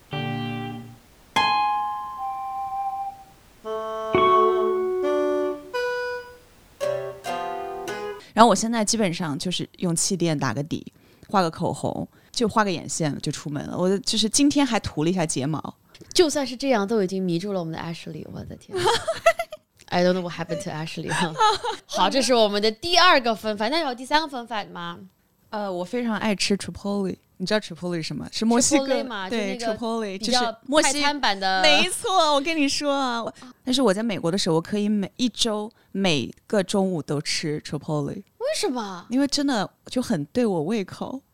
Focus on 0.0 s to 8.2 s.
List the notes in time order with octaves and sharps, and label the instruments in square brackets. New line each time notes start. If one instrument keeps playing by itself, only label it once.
[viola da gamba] A#2 [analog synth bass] D3 [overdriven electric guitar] G4
[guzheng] G#5 [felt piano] A5 [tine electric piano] C6
[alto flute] G5
[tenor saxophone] A3
[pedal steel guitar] F#4 C#6
[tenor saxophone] D4
B4
[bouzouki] C3 F#3 G3 C#5
F3 B3 F4 G4
G#3 G#4 B4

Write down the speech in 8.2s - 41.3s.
然后我现在基本上就是用气垫打个底，画个口红，就画个眼线就出门了。我就是今天还涂了一下睫毛，就算是这样都已经迷住了我们的 Ashley，我的天。I don't know what happened to Ashley。好，这是我们的第二个分法。那有第三个分法吗？呃，我非常爱吃 Chipotle。你知道 Chipotle 是什么？是墨西哥吗？对，Chipotle 就是墨西哥版的。没错，我跟你说啊，但是我在美国的时候，我可以每一周每个中午都吃 Chipotle。为什么？因为真的就很对我胃口。